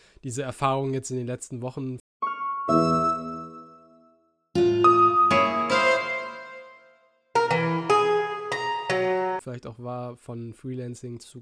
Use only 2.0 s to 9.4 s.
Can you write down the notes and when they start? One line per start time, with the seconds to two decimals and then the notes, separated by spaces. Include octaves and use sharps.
2.22 C#6 F6
2.69 E2 E5 E6
4.55 A2 F4
4.84 D#6
5.31 A#3 E4 G#4 C#5
5.70 E4 C5 F5
7.35 A#4
7.51 E3
7.90 G#4
8.52 A#5
8.90 F#3